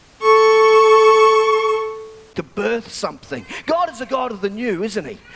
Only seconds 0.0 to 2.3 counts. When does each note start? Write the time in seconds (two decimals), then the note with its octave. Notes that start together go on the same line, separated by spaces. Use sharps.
0.22 A4 C#6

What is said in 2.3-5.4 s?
to birth something. God is a God of the new, isn't He?